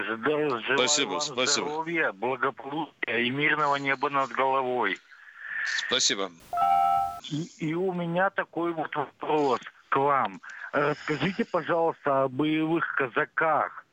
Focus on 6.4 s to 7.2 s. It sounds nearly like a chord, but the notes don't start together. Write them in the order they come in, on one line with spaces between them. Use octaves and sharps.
F5 E6 G5